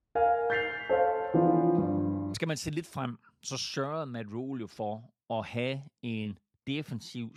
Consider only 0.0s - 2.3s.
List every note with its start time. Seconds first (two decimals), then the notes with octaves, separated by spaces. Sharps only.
0.15 A#4 F5 G#5
0.50 G6 A6 B6 C7 F7
0.89 A4 C5 C#5 F5
1.34 E3 F3 B3 D4
1.78 G2